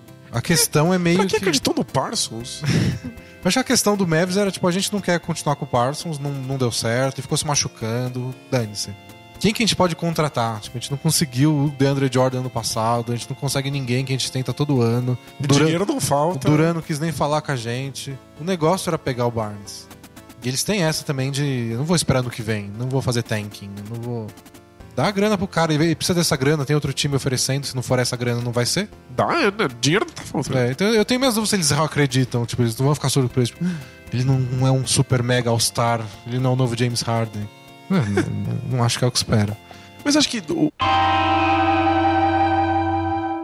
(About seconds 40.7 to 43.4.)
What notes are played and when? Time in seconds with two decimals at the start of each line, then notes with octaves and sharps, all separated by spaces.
40.81 F#2 D#4 E4 G5 C6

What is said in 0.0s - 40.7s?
A questão é, meio Pra que que. acreditou no Parsons? Eu acho que a questão do Mavis era tipo, a gente não quer continuar com o Parsons, não, não deu certo, e ficou se machucando, dane-se. Quem que a gente pode contratar? Tipo, a gente não conseguiu o DeAndre Jordan ano passado, a gente não consegue ninguém que a gente tenta todo ano. O Dinheiro não o falta. Duran não quis nem falar com a gente. O negócio era pegar o Barnes. E eles têm essa também de. Eu não vou esperar no que vem, não vou fazer tanking, não vou. Dá a grana pro cara, ele precisa dessa grana, tem outro time oferecendo, se não for essa grana não vai ser. Dá, é, né? Dinheiro tá faltando. É, então eu tenho minhas dúvidas se eles acreditam, tipo, eles não vão ficar surpresos. Tipo, "Ah, ele não, é um super mega all-star, ele não é o novo James Harden. Não, não- acho que é o que espera. Mas acho que